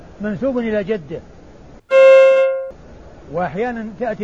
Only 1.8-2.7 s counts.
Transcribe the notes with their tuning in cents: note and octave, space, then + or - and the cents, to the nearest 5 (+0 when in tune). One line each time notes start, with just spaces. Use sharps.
C5 +30 F5 +15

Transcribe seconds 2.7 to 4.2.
وأحيانا تأتي